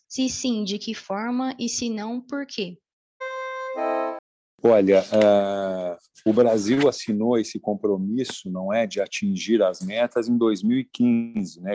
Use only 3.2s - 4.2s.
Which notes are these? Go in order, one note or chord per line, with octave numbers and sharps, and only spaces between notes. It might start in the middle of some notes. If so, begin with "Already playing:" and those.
Already playing: C5
C4 E4 A4 D#5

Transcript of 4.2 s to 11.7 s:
Olha, uh, o Brasil assinou esse compromisso, não é, de atingir as metas em 2015. Né?